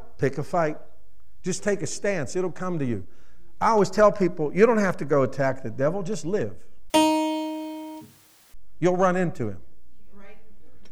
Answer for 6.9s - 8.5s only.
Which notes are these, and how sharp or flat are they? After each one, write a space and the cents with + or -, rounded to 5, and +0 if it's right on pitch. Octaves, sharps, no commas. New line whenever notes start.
D#4 +5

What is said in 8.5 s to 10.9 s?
You'll run into him.